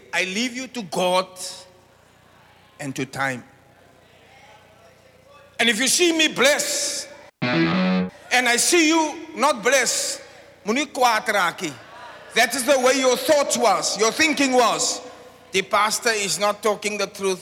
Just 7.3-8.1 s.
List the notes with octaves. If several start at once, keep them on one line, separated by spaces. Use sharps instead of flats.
B2
E3
E2
F#2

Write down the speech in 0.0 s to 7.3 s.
I leave you to God and to time. And if you see me blessed